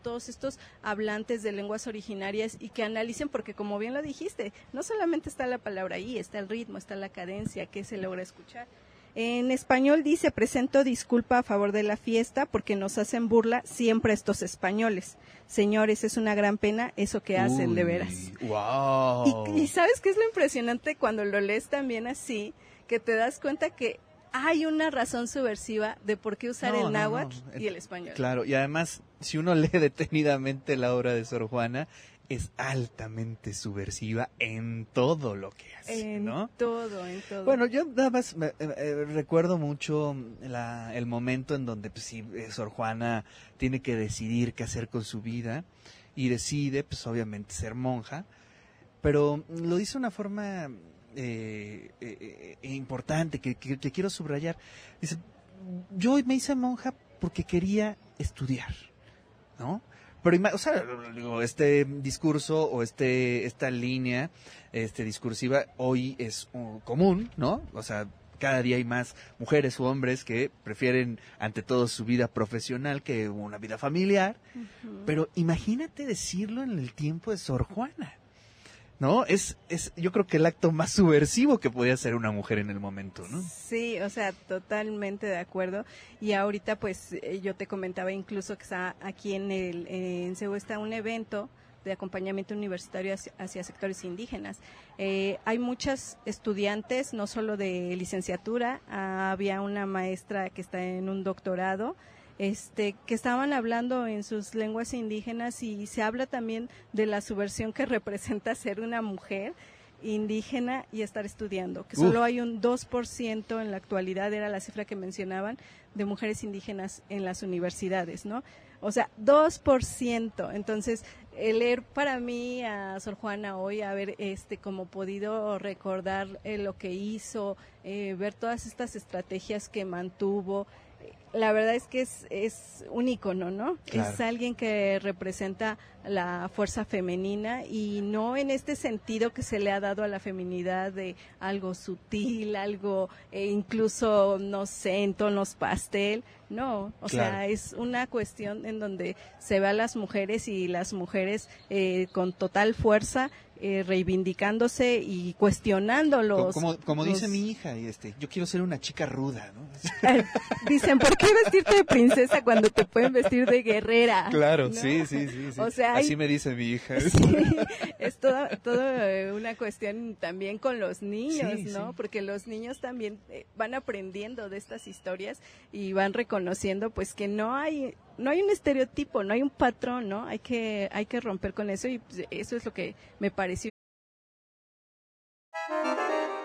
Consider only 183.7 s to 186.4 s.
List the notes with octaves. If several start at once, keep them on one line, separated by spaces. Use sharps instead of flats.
E5 G#5 B5
D#4 F4
C4 D#4 E4 A5 D6 F6
F#4 G#4 A4 C5 D5 G#5
D#4 G4 G#4 C#5 A#5
G4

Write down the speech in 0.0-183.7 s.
Todos estos hablantes de lenguas originarias y que analicen, porque como bien lo dijiste, no solamente está la palabra ahí, está el ritmo, está la cadencia que se logra escuchar. En español dice, presento disculpa a favor de la fiesta porque nos hacen burla siempre estos españoles. Señores, es una gran pena eso que hacen, de veras. Wow. Y, y sabes qué es lo impresionante cuando lo lees también así, que te das cuenta que hay una razón subversiva de por qué usar No, no, el náhuatl no. y el español. Claro, y además, si uno lee detenidamente la obra de Sor Juana, es altamente subversiva en todo lo que hace, En ¿no? todo, en todo. Bueno, yo nada más me- eh, eh, recuerdo mucho la- el momento en donde pues, sí, eh, Sor Juana tiene que decidir qué hacer con su vida y decide, pues obviamente, ser monja, pero lo dice de una forma eh, eh, eh, importante que, que- que quiero subrayar. Dice, yo me hice monja porque quería estudiar, ¿no? Pero, o sea, este discurso o este, esta línea, este discursiva hoy es uh, común, ¿no? O sea, cada día hay más mujeres u hombres que prefieren ante todo su vida profesional que una vida familiar. Pero imagínate decirlo en el tiempo de Sor Juana. ¿No? Es, es, yo creo que el acto más subversivo que podía hacer una mujer en el momento, ¿no? Sí, o sea, totalmente de acuerdo. Y ahorita, pues, eh, yo te comentaba incluso que está aquí en el, en CEU está un evento de acompañamiento universitario hacia, hacia sectores indígenas. Eh, hay muchas estudiantes, no solo de licenciatura, había una maestra que está en un doctorado, este, que estaban hablando en sus lenguas indígenas y se habla también de la subversión que representa ser una mujer indígena y estar estudiando, que Uf. solo hay un 2% en la actualidad, era la cifra que mencionaban, de mujeres indígenas en las universidades, ¿no? O sea, 2%. Entonces, el leer para mí a Sor Juana hoy, haber este como podido recordar eh, lo que hizo, eh, ver todas estas estrategias que mantuvo, la verdad es que es, es un ícono, ¿no? Claro. Es alguien que representa la fuerza femenina y no en este sentido que se le ha dado a la feminidad de algo sutil, algo eh, incluso, no sé, en tonos pastel. No, o sea, es una cuestión en donde se ve a las mujeres y las mujeres eh, con total fuerza eh, reivindicándose y cuestionando los... como, como dice mi hija, este, yo quiero ser una chica ruda, ¿no? Dicen, ¿por qué vestirte de princesa cuando te pueden vestir de guerrera? Claro, ¿No? sí, sí, sí, sí. O sea, hay- Así me dice mi hija. es toda, toda eh, una cuestión también con los niños, Sí, ¿no? sí. Porque los niños también eh, van aprendiendo de estas historias y van reconociendo pues que no hay no hay un estereotipo, no hay un patrón, ¿no? Hay que hay que romper con eso y pues, eso es lo que me pareció